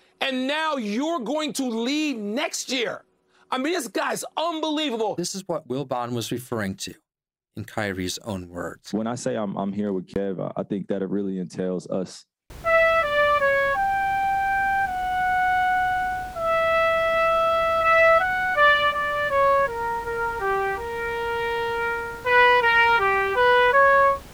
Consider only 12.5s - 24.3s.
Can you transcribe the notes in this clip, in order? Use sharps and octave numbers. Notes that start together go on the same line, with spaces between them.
E5
D5
C#5
G5
F#5
E5
E5
F#5
D5
D5
C#5
A#4
A#4
G4
A#4
B4
A#4
G4
B4
C#5